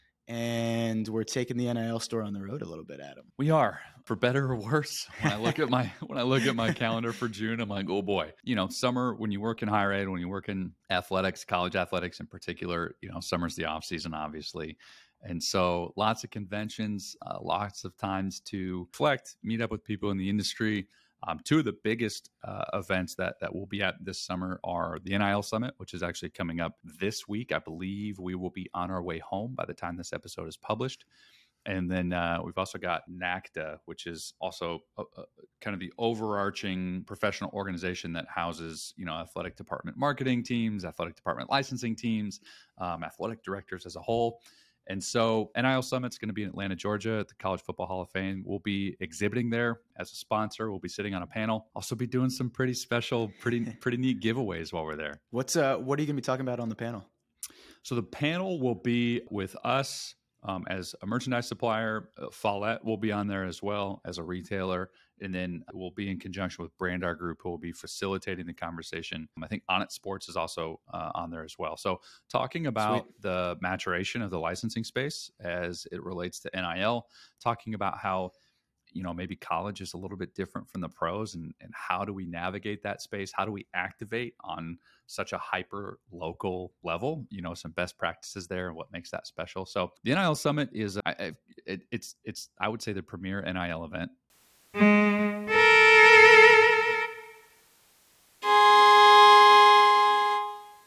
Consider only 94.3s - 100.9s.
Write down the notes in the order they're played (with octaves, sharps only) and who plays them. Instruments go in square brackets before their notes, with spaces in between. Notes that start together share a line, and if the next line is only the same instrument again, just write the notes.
[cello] G#3
A4 A#4
[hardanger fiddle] G#4 C6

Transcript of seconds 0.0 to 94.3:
and we're taking the NIL store on the road a little bit, Adam. We are, for better or worse. When I look at my when I look at my calendar for June, I'm like, oh boy. You know, summer when you work in higher ed, when you work in athletics, college athletics in particular, you know, summer's the off season, obviously. And so lots of conventions, uh, lots of times to reflect, meet up with people in the industry, um, two of the biggest uh, events that that we'll be at this summer are the NIL Summit, which is actually coming up this week. I believe we will be on our way home by the time this episode is published. And then uh, we've also got NACDA, which is also a, a, kind of the overarching professional organization that houses, you know, athletic department marketing teams, athletic department licensing teams, um, athletic directors as a whole. And so NIL Summit's going to be in Atlanta, Georgia at the College Football Hall of Fame. We'll be exhibiting there as a sponsor. We'll be sitting on a panel. Also be doing some pretty special, pretty pretty neat giveaways while we're there. What's uh what are you going to be talking about on the panel? So the panel will be with us um, as a merchandise supplier. Uh, Follett will be on there as well as a retailer. And then we'll be in conjunction with Brandr Group, who will be facilitating the conversation. I think Onnit Sports is also uh, on there as well. So, talking about Sweet. the maturation of the licensing space as it relates to NIL, talking about how you know maybe college is a little bit different from the pros and, and how do we navigate that space how do we activate on such a hyper local level you know some best practices there and what makes that special so the nil summit is I, it, it's it's i would say the premier nil event